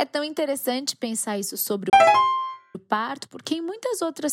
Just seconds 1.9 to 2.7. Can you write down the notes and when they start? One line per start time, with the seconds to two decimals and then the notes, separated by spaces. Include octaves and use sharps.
1.93 G5
2.00 E5
2.07 G#5
2.14 C6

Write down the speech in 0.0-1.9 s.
tão interessante pensar isso sobre